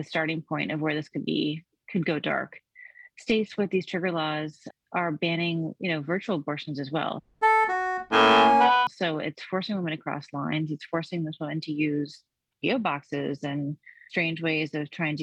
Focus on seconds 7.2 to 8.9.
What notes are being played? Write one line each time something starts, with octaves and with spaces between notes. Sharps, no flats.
A4
F#4
A2 A#3 C#4 G#5
B3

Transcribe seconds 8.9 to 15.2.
So it's forcing women to cross lines. It's forcing those women to use PO boxes and strange ways of trying to